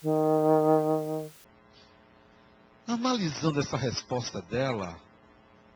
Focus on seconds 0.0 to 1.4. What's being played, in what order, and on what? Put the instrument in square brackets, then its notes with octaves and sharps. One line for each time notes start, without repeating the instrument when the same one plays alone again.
[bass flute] D#3